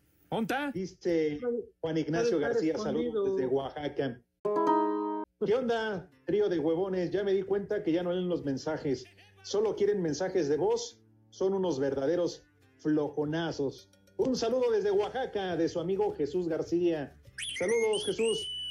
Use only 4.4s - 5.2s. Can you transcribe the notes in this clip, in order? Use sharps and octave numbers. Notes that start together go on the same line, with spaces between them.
G#3
E4
D#4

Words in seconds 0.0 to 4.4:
¿Onta? Dice Juan Ignacio García, saludos desde Oaxaca.